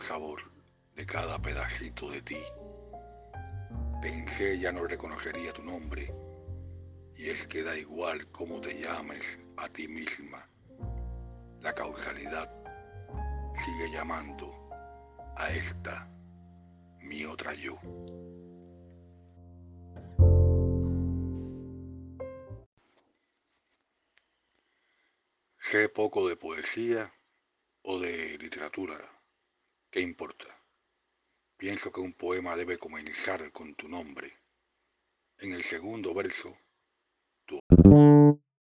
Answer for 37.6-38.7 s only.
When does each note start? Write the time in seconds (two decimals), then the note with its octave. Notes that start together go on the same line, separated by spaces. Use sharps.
37.72 F2
37.78 E2
37.85 G2
37.91 D3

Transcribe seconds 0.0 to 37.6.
sabor de cada pedacito de ti. Pensé ya no reconocería tu nombre, y es que da igual cómo te llames a ti misma. La causalidad sigue llamando a esta mi otra yo. Sé poco de poesía o de literatura. ¿Qué importa? Pienso que un poema debe comenzar con tu nombre. En el segundo verso tu